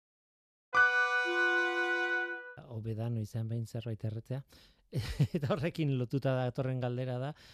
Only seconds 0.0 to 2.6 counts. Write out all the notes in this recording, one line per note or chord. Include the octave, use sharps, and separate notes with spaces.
B4 F#5 D6 F#6
F4